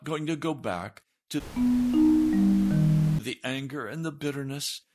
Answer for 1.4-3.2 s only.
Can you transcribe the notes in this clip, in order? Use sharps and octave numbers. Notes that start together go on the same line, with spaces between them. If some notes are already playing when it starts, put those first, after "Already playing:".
B3
D#4
G3
D#3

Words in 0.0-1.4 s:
going to go back to